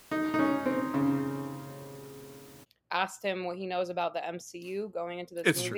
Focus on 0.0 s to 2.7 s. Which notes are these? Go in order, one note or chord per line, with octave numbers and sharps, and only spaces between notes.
D#4
D#4
C#4
C4
C#3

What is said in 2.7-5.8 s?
asked him what he knows about the MCU going into this It's true.